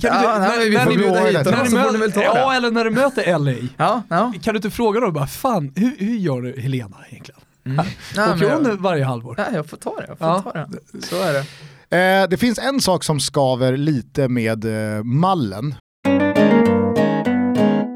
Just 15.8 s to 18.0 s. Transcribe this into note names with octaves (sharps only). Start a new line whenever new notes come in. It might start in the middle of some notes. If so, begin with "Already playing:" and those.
G2 C#4
D4
D#3 G#3 C#4 D4
A#3
G2
D#3 G#3 C#4
G2 B3
D#3 G#3 C#4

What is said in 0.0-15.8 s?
ja, när, när, ni bjuder hit så får ni väl ta Ja, eller när du möter LA. Ja, ja. Kan du inte fråga dem bara, fan, hur, hur gör du Helena egentligen? Mm. Åker hon jag, varje halvår? Ja, jag får ta det, jag får ja. ta det. Så är det. Eh, det finns en sak som skaver lite med eh, mallen.